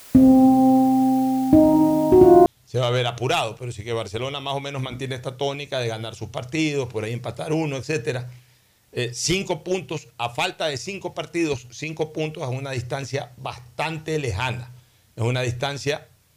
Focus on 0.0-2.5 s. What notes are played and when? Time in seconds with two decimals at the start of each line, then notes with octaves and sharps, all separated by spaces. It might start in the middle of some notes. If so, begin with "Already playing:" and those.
0.15 C4
1.53 D#4
2.12 F#4
2.21 F4